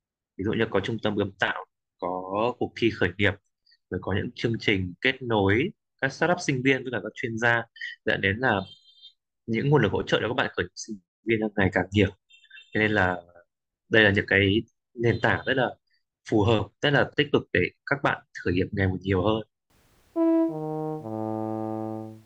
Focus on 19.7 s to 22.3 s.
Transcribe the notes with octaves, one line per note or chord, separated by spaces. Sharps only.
E4
D#3
A2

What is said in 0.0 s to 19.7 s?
Ví dụ như có trung tâm ươm tạo có cuộc thi khởi nghiệp rồi có những chương trình kết nối các startup sinh viên với cả các chuyên gia dẫn đến là những nguồn lực hỗ trợ cho các bạn khởi nghiệp sinh viên đang ngày càng nhiều. Thế nên là đây là những cái nền tảng rất là phù hợp rất là tích cực để các bạn khởi nghiệp ngày một nhiều hơn.